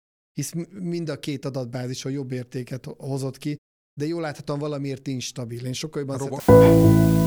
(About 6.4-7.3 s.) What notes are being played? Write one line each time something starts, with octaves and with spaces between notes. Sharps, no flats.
A1 B4
E3
A2